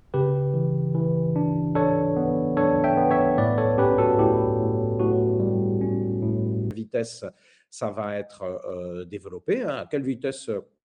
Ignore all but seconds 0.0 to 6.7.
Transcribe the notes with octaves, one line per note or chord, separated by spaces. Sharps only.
C#3 G4 B4
E3
E3
D4
D4 A4 C#5
B3
D4 A4 C#5
E5 G5
B3
C#5 E5
A2 B4 D5
A4 C#5
C#4 G4 B4
F#4 A4
A2 E4 G4
A2
A2 F#4
G3
C#4
A2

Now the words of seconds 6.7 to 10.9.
vitesse ça va être euh, développé, hein, à quelle vitesse